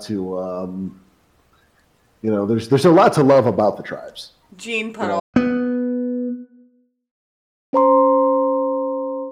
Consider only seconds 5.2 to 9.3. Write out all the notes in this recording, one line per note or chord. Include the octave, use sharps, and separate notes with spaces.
B3
C#4 C5 A#5 C6